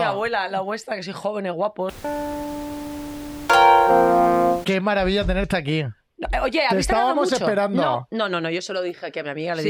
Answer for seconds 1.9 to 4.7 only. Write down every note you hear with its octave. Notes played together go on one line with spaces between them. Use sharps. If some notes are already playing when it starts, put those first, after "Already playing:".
D4
F4 A#4 B4 C#5 G5
F3 A#3 C4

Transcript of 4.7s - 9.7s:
Qué maravilla tenerte aquí. Oye, Te ¿habéis tardado estábamos mucho? esperando. No, no, no, no, yo se lo dije aquí a mi amiga, le Sí.